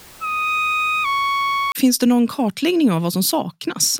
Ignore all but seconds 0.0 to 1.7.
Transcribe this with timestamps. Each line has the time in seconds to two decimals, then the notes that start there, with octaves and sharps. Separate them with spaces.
0.23 D#6
1.05 C#6